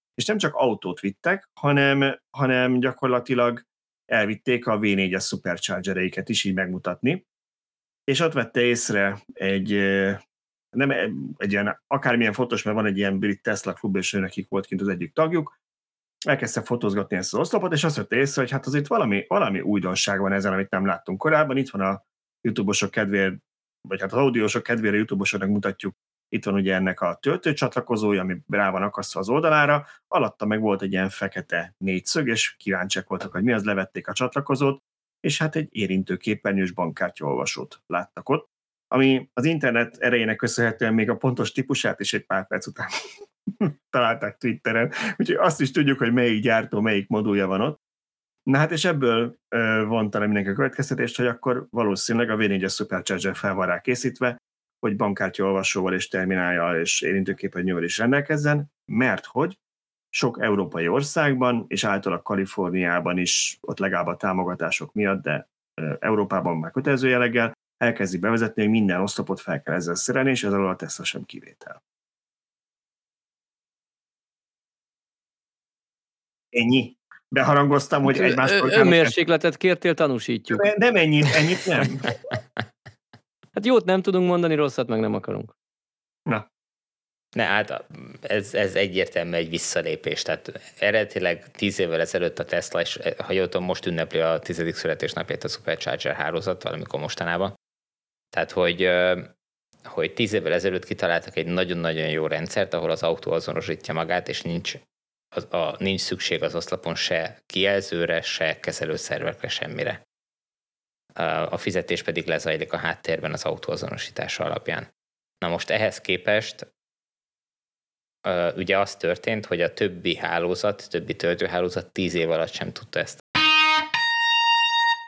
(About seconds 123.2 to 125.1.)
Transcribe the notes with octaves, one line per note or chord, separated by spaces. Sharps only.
D#4
A#5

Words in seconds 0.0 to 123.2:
és nem csak autót vittek, hanem, hanem gyakorlatilag elvitték a V4-es Superchargereiket is így megmutatni, és ott vette észre egy, nem egy ilyen, akármilyen fontos, mert van egy ilyen brit Tesla klub, és nekik volt kint az egyik tagjuk, elkezdte fotózgatni ezt az oszlopot, és azt vette észre, hogy hát azért valami, valami újdonság van ezen, amit nem láttunk korábban. Itt van a YouTube-osok kedvéért, vagy hát az audiósok kedvére YouTube-osoknak mutatjuk, itt van ugye ennek a töltőcsatlakozója, ami rá van akasztva az oldalára, alatta meg volt egy ilyen fekete négyszög, és kíváncsiak voltak, hogy mi az, levették a csatlakozót, és hát egy érintőképernyős bankkártyaolvasót láttak ott, ami az internet erejének köszönhetően még a pontos típusát is egy pár perc után találták Twitteren, úgyhogy azt is tudjuk, hogy melyik gyártó, melyik modulja van ott. Na hát és ebből uh, vonta le mindenki a következtetést, hogy akkor valószínűleg a V4-es Supercharger fel van rá készítve, hogy bankkártya olvasóval és termináljal és érintőképernyővel is rendelkezzen, mert hogy sok európai országban, és általában Kaliforniában is, ott legalább a támogatások miatt, de Európában már kötelező jelleggel, elkezdi bevezetni, hogy minden oszlopot fel kell ezzel szerelni, és ez alól a Tesla sem kivétel. Ennyi. Beharangoztam, hogy egymástól... Önmérsékletet kértél, tanúsítjuk. Nem ennyit, ennyit nem. Hát jót nem tudunk mondani, rosszat meg nem akarunk. Na. Ne, hát ez, ez egyértelmű egy visszalépés. Tehát eredetileg tíz évvel ezelőtt a Tesla, és ha jól tudom, most ünnepli a tizedik születésnapját a Supercharger hálózat, valamikor mostanában. Tehát, hogy, hogy tíz évvel ezelőtt kitaláltak egy nagyon-nagyon jó rendszert, ahol az autó azonosítja magát, és nincs, a, a, nincs szükség az oszlopon se kijelzőre, se kezelőszervekre, semmire. A fizetés pedig lezajlik a háttérben az autó azonosítása alapján. Na most ehhez képest ugye az történt, hogy a többi hálózat, többi töltőhálózat tíz év alatt sem tudta ezt